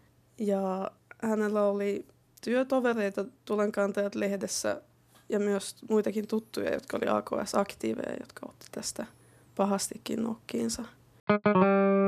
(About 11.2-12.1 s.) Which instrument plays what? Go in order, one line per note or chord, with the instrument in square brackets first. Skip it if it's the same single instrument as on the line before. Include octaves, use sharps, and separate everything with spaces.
[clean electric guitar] G#3
G#3
F#3
G3